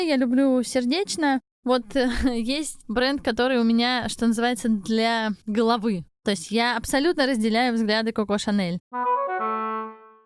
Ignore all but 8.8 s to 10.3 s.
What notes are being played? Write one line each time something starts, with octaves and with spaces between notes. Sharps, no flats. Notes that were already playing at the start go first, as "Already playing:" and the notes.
B3
B4
C#5
F#4
A3